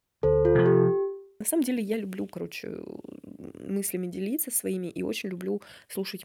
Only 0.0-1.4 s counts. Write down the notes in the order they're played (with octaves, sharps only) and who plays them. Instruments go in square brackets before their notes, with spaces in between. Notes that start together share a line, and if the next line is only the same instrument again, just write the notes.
[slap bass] D2 [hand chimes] A4 C5
[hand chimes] F4 A4
[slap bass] C3 F3
[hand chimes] G4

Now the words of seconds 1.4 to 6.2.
На самом деле я люблю, короче, мыслями делиться своими и очень люблю слушать